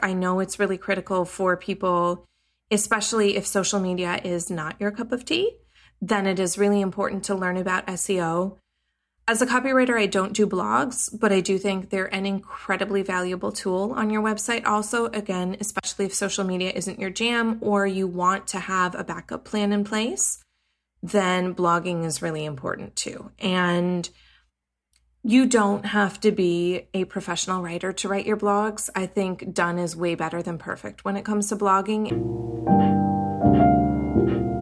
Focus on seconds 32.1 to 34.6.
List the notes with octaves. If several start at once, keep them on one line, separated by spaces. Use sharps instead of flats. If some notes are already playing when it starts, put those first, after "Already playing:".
Already playing: C2 A#2 A#3
G2 D3 A#3 D4 G5
D2 C3 G3 D4 F5
F5
C2 A#2 G3 C4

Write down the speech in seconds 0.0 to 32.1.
I know it's really critical for people, especially if social media is not your cup of tea, then it is really important to learn about SEO as a copywriter, I don't do blogs, but I do think they're an incredibly valuable tool on your website. Also, again, especially if social media isn't your jam or you want to have a backup plan in place, then blogging is really important too. And you don't have to be a professional writer to write your blogs. I think done is way better than perfect when it comes to blogging.